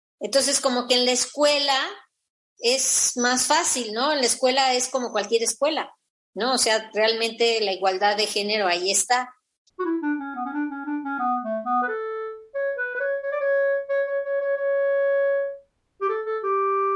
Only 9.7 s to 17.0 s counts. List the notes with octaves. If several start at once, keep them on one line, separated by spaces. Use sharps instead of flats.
F#4
E4
D4
C#4
B3
C#4
D4
C#4
D4
C#4
B3
A3
B3
B4
A4
C#5
B4
B4
C#5
C#5
D5
C#5
C#5
C#5
C#5
C#5
C#5
G4
A4
A4
G4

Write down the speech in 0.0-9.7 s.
Entonces, como que en la escuela es más fácil, ¿no? En la escuela es como cualquier escuela, ¿no? O sea, realmente la igualdad de género ahí está.